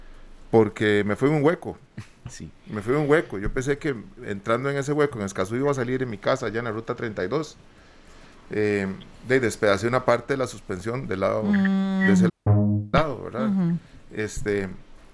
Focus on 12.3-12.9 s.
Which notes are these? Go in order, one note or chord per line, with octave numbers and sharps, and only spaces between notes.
G#2